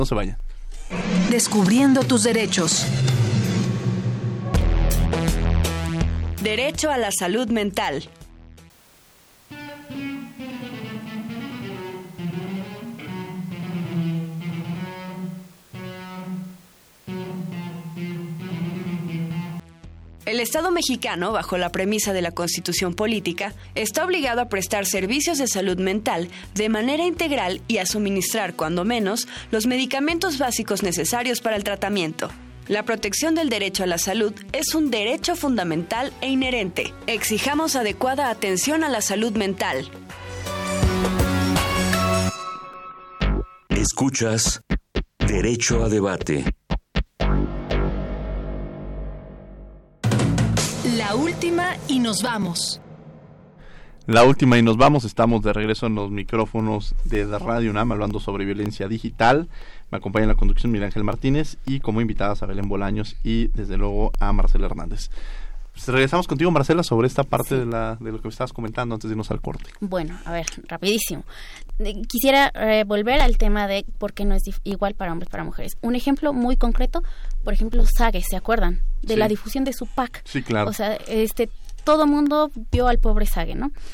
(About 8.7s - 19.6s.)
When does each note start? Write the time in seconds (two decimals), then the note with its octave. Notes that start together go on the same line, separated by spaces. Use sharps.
9.51 D4
9.91 C4
9.95 C#4
10.40 C4
10.52 B3
10.63 B3
10.74 A3
10.84 A3
11.07 A3
11.29 A#3
11.40 C#4
11.52 B3
11.62 G3
11.74 F#3
12.19 F3
12.33 F#3
12.48 G3
12.63 G#3
13.08 F#3
13.52 F3
13.63 F#3
13.74 F3
13.85 E3
13.92 F3
13.97 E3
14.41 F3
14.52 E3
14.63 F3
14.75 F#3
15.75 F#3
17.08 F#3
17.53 F3
17.97 F3
18.42 F#3
18.53 E3
18.64 F3
18.75 F#3
18.86 F3
19.08 E3
19.31 F3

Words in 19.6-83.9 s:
El Estado mexicano, bajo la premisa de la Constitución Política, está obligado a prestar servicios de salud mental de manera integral y a suministrar, cuando menos, los medicamentos básicos necesarios para el tratamiento. La protección del derecho a la salud es un derecho fundamental e inherente. Exijamos adecuada atención a la salud mental. Escuchas Derecho a Debate. La última y nos vamos. La última y nos vamos, estamos de regreso en los micrófonos de Radio UNAM hablando sobre violencia digital. Me acompaña en la conducción Miguel Ángel Martínez y como invitadas a Belén Bolaños y desde luego a Marcela Hernández. Pues regresamos contigo, Marcela, sobre esta parte de, la, de lo que estabas comentando antes de irnos al corte. Bueno, a ver, rapidísimo. Quisiera eh, volver al tema de por qué no es igual para hombres para mujeres. Un ejemplo muy concreto, por ejemplo, Sage, ¿se acuerdan? De la difusión de su pack. Sí, claro. O sea, este, todo mundo vio al pobre Sage, ¿no?